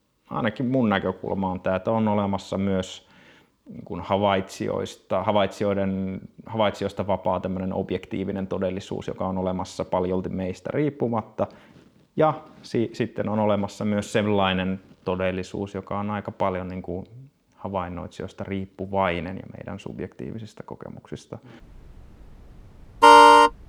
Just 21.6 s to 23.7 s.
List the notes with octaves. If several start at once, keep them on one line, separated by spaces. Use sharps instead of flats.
D4 A#4 A#5 C6